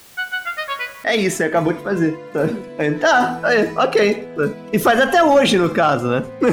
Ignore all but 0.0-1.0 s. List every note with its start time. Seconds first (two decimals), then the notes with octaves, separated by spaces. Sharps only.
0.17 F#5
0.32 F#5
0.46 F5
0.58 D#5
0.68 C#5
0.80 B4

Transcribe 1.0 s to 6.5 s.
É isso, ele acabou de fazer. Sabe? Aí, tá, aí, ok. E faz até hoje, no caso, né?